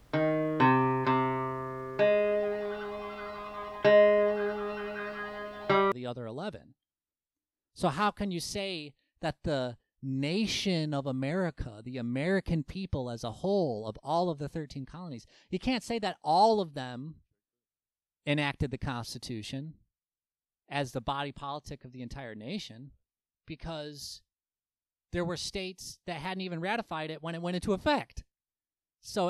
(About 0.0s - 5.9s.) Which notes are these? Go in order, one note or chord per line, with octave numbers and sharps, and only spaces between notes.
D#3
C3
C3
G#3
G#3
G3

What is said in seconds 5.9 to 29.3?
the other 11. So how can you say that the nation of America, the American people as a whole of all of the 13 colonies, you can't say that all of them enacted the Constitution as the body politic of the entire nation because there were states that hadn't even ratified it when it went into effect. So